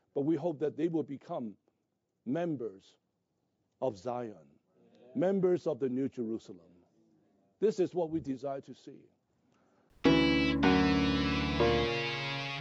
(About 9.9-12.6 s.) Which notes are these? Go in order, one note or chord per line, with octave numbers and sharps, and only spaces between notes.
D2 E3 C#4 E4
F#2 E3 F#5
A#2 C#3 C#5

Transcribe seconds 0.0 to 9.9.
but we hope that they will become members of Zion, members of the New Jerusalem. This is what we desire to see.